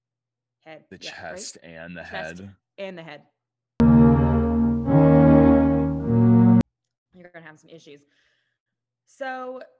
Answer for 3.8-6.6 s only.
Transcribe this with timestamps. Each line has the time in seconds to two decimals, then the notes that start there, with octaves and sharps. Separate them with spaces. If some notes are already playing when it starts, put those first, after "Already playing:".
Already playing: D#2 C#3 A#3
4.86 D#2 D#3 A#3 C#4
6.01 A#2 F#3 A#3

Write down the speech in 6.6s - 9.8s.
you're gonna have some issues so